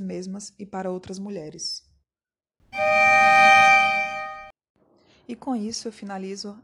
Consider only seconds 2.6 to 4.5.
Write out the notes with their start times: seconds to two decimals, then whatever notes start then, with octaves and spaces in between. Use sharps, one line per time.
2.77 D#5 G5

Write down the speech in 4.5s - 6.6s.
E com isso eu finalizo